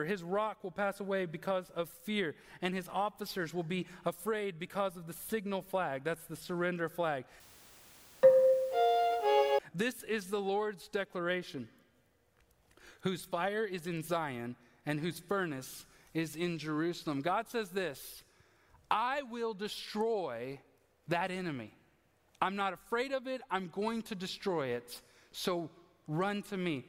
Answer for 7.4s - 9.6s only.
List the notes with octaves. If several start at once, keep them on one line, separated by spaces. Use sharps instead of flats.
C5
A#4 F5
G#4 C#5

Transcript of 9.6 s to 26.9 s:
This is the Lord's declaration, whose fire is in Zion and whose furnace is in Jerusalem. God says this I will destroy that enemy. I'm not afraid of it, I'm going to destroy it. So run to me.